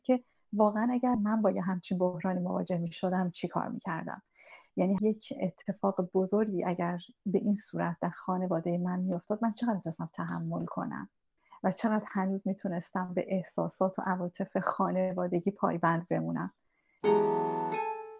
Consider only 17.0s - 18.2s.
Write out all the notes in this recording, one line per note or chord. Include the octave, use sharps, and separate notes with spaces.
E3 F#3 G#3 B3 G4 F#5 A5 A#5
A4 G#5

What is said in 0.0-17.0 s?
که واقعا اگر من با یه همچین بحرانی مواجه می شدم چی کار می کردم یعنی یک اتفاق بزرگی اگر به این صورت در خانواده من میافتاد من چقدر می‌تونستم تحمل کنم؟ و چقدر هنوز می‌تونستم به احساسات و عواطف خانوادگی پایبند بمونم.